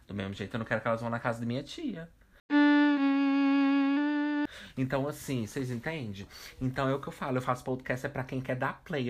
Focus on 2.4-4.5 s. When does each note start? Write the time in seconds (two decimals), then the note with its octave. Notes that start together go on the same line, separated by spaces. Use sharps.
2.51 D4
3.00 C#4
3.97 D4